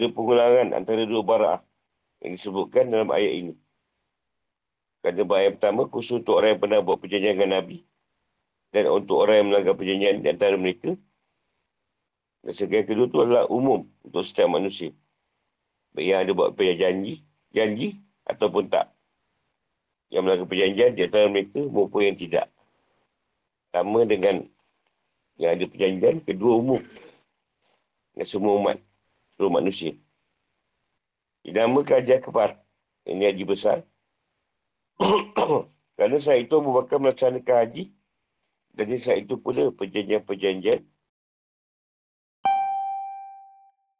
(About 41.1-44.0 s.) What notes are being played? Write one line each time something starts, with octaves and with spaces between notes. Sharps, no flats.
G5